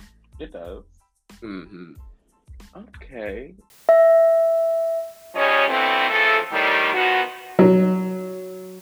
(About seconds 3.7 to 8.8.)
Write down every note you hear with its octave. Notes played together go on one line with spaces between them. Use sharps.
E5
G#2 F3 G3 C#4 C#5 D#5
B2 D3 E3 A3 C4
C#3 E3 F3 A3 A4
A2 D#3 G3
D#3 F3 B3 F#4
F#3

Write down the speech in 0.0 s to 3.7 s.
It does. Mm-hmm. Okay.